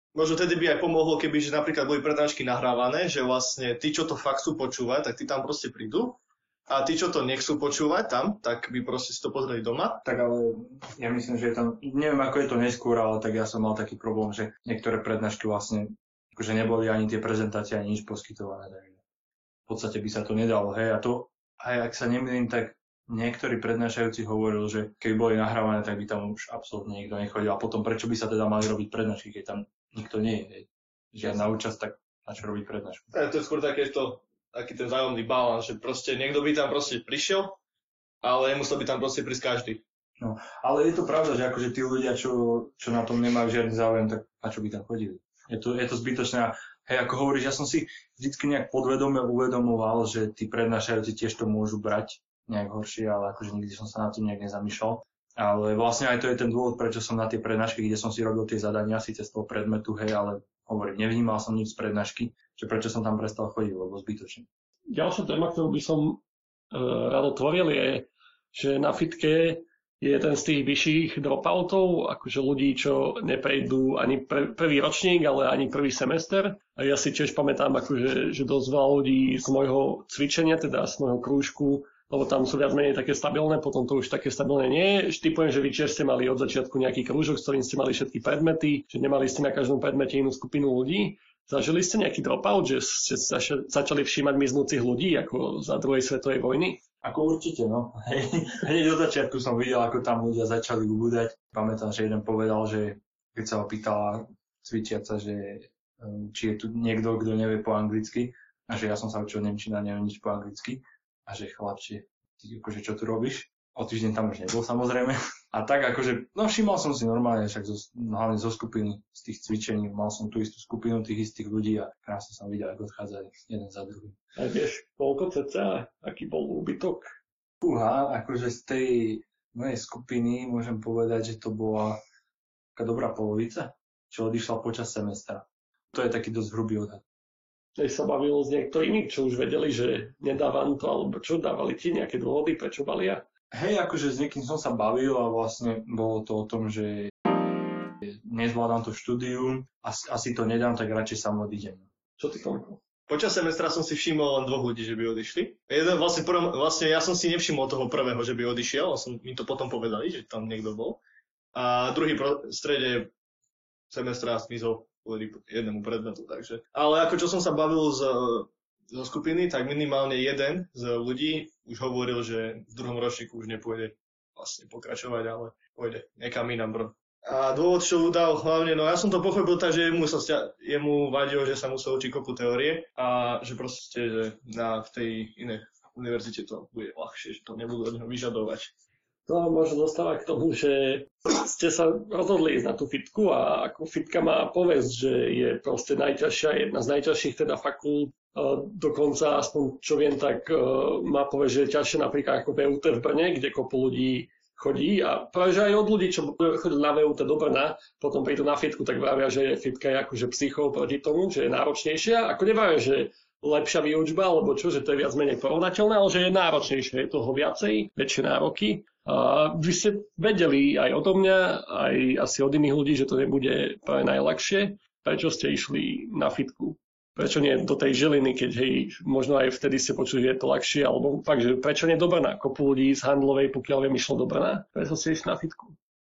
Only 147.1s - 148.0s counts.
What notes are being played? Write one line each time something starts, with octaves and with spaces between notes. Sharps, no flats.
F3 G3 A#3 C4 D#4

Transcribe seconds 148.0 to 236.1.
nezvládam to štúdium, asi, asi to nedám, tak radšej sa odídem. Čo ty tomu? Počas semestra som si všimol len dvoch ľudí, že by odišli. Jeden, vlastne, prvom, vlastne ja som si nevšimol toho prvého, že by odišiel, a som mi to potom povedali, že tam niekto bol. A druhý v strede semestra zmizol kvôli jednému predmetu. Takže. Ale ako čo som sa bavil z, zo skupiny, tak minimálne jeden z ľudí už hovoril, že v druhom ročníku už nepôjde vlastne pokračovať, ale pôjde niekam inám bro. A dôvod, čo udal hlavne, no ja som to pochopil tak, že jemu, sa stia- jemu vadilo, že sa musel učiť kopu teórie a že proste, že na, v tej inej univerzite to bude ľahšie, že to nebudú od neho vyžadovať. To možno dostáva k tomu, že ste sa rozhodli ísť na tú fitku a ako fitka má povesť, že je proste najťažšia, jedna z najťažších teda fakult dokonca, aspoň čo viem, tak e, má povedať, že je ťažšie napríklad ako VUT v Brne, kde kopu ľudí chodí a práve že aj od ľudí, čo chodí na VUT do Brna, potom prídu na fitku, tak vravia, že fitka je akože psycho proti tomu, že je náročnejšia. Ako nevravia, že lepšia výučba, alebo čo, že to je viac menej porovnateľné, ale že je náročnejšie, je toho viacej, väčšie nároky. A vy ste vedeli aj odo mňa, aj asi od iných ľudí, že to nebude práve najľahšie. Prečo ste išli na fitku? prečo nie do tej žiliny, keď hej, možno aj vtedy ste počuli, že je to ľahšie, alebo fakt, že prečo nie do Brna? Kopu ľudí z handlovej, pokiaľ viem, išlo do Brna, prečo ste išli na fitku?